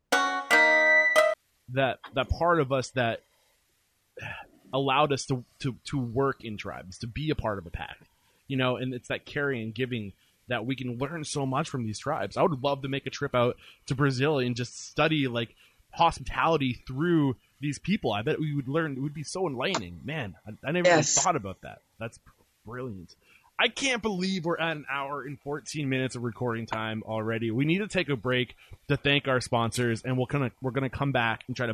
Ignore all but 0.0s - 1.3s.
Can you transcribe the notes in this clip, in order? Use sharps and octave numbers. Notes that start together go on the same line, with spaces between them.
C#4 F#4
A#3 D#4 B6
D#5 E5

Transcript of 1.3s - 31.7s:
that that part of us that allowed us to, to to work in tribes, to be a part of a pack. You know, and it's that caring and giving that we can learn so much from these tribes. I would love to make a trip out to Brazil and just study like hospitality through these people. I bet we would learn. It would be so enlightening, man. I, I never Yes. even thought about that. That's brilliant. I can't believe we're at an hour and 14 minutes of recording time already. We need to take a break to thank our sponsors, and we'll kind of we're gonna come back and try to